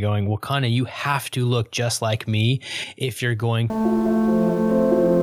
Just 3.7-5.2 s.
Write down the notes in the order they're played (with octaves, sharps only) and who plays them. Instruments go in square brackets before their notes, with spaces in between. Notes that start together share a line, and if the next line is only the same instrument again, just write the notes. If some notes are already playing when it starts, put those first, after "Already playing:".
Already playing: [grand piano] A3 A4
F4
A3
F3
A3
C4
F3